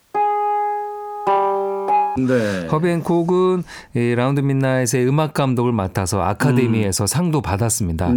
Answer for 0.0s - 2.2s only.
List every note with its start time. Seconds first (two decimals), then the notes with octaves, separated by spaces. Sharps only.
0.14 G#4
1.27 G3
1.88 G#5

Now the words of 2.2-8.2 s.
네. 허비 행콕은 이 Round Midnight의 음악 감독을 맡아서 아카데미에서 상도 받았습니다.